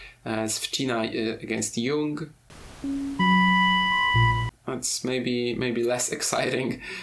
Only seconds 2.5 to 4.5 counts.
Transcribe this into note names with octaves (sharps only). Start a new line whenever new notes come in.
C#4
F#3 B5
C6
A#1 A#2